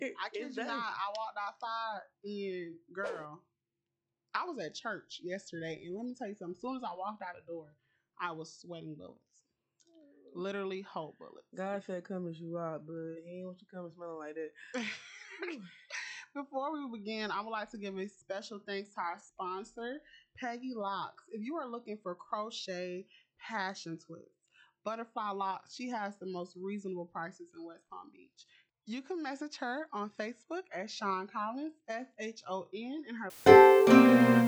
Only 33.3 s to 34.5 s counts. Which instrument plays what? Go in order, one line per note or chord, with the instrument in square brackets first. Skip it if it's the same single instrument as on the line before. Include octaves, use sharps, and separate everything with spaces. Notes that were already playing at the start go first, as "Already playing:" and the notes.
[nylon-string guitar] G4 F#5 [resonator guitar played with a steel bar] A4 C5
[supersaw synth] B2 A#3 C5 [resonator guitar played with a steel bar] G3 C4